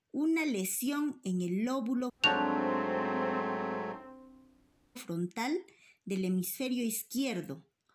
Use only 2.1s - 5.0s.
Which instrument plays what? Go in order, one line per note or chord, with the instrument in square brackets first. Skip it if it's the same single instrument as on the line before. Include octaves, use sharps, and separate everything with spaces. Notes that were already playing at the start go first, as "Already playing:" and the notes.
[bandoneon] G#2 F#3 A3 [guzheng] F3 D4 F#4 [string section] C4 [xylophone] F7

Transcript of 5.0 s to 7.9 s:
frontal del hemisferio izquierdo,